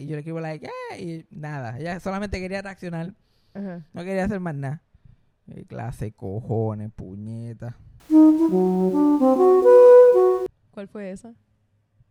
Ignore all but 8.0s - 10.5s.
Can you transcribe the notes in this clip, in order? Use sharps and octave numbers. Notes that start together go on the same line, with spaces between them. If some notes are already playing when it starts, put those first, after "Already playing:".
D#4
E4
F#3
D4
C4
F#4
B4
F#4